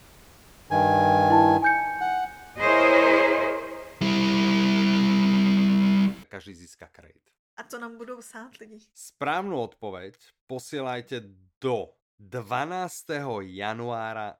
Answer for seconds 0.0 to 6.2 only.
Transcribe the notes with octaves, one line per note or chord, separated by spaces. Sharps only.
G2 D#3 G#5
E4 A5
G#5 G6 C#7
F#5
E4 G#4 A#4 C5 C#5 D#5
G3 E4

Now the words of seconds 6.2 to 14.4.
každý získa kredit. A co nám budou sát lidi? Správnu odpoveď posielajte do 12. januára